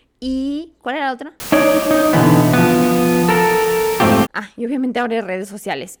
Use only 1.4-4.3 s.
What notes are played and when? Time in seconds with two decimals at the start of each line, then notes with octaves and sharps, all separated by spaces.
1.52 D#4 C#5 D5
1.91 D#4
2.13 B2 D3 E3 B3
2.53 F3 B3
3.29 A4 A#4
4.00 F2 G#2 A3 C4 F4 G4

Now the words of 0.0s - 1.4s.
y ¿cuál era la otra?